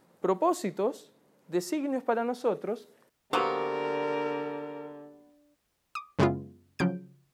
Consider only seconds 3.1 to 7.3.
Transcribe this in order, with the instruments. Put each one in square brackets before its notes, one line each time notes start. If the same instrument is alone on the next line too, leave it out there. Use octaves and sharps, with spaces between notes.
[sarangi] D3 [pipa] F#3 A#3 B3 [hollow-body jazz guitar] G4 C5 [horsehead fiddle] A#4
[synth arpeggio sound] D6 D#6
F#2 C#3 G#3 B3 E4 F4
C#3 F3 F#3 G6 D7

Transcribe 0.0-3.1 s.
propósitos, designios para nosotros,